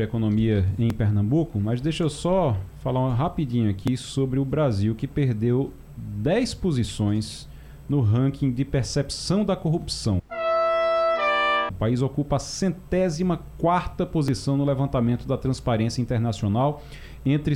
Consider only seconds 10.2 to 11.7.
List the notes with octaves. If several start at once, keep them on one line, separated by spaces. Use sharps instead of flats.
A#3 F4 E5
A#3 E4 G4 D5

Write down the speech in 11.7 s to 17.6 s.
O país ocupa a centésima quarta posição no levantamento da Transparência Internacional entre